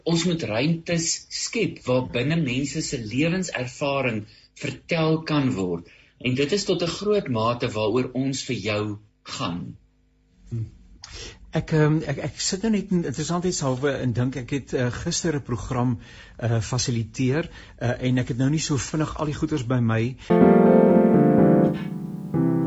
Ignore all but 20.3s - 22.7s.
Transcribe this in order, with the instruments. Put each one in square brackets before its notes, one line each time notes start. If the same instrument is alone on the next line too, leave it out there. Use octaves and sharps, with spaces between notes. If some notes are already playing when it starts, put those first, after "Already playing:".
Already playing: [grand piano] F3 A3
G3 A#3
A3 C4
F3 A3
D3 F3
E3 G3
C3 E3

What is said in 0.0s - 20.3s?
Ons moet ruimtes skep waar binne mense se lewenservaring vertel kan word. En dit is tot 'n groot mate waaroor ons vir jou gaan. Ek um, ek ek sit nou net interessantheidshalwe en dink ek het uh, gister 'n program uh fasiliteer uh, en ek het nou nie so vinnig al die goeders by my